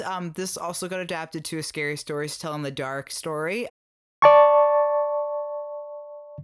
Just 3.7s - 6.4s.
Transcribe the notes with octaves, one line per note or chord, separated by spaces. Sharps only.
D5 A5 C#6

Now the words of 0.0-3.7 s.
Um, this also got adapted to a scary stories tell in the dark story.